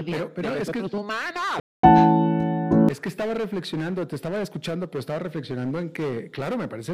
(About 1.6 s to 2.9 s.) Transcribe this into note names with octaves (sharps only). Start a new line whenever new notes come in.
E3 A3 C#4 E4 F#5 A5
E3 A3 C#4 E4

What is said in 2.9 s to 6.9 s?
es que estaba reflexionando, te estaba escuchando, pero estaba reflexionando en que, claro, me parece